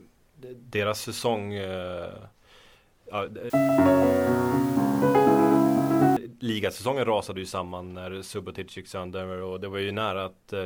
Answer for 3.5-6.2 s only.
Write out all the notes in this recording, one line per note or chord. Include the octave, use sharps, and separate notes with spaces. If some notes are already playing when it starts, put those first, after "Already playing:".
C#3 E5
E5
F#2
C#5
B3
B2
C#3
C#2
C#3 B4
G#4
C#2 E4
E4
C#3 E4
C#2
E4
C#3 F#4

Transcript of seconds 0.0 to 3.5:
deras säsong eh, ja,